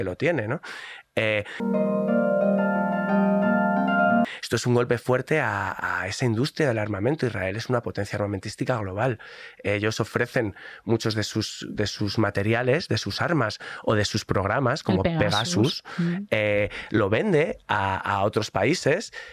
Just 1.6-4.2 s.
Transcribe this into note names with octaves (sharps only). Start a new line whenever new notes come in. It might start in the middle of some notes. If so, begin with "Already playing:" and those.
Already playing: F2 G3 A#3 A#4
D#3 C5 D#5
A#3 D5 F5
G3 D#5 G5
F5 A5
F2
F5 A5
G3 D#5 G5
A#2 F5 A5
C4 G5
F5
D#5
A#2